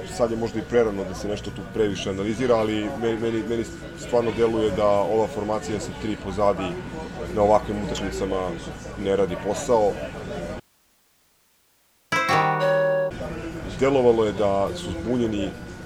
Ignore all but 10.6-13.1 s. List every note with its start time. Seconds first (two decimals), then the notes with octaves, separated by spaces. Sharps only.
12.12 E4 C5
12.29 D#3 G3 F#4 G5
12.60 C#5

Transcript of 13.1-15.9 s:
Delovalo je da su zbunjeni